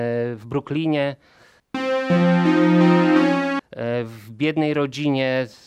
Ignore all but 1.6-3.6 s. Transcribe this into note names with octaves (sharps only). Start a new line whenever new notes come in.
C4
F3
D#4
C4
C#4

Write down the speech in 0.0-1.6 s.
w Brooklynie, E,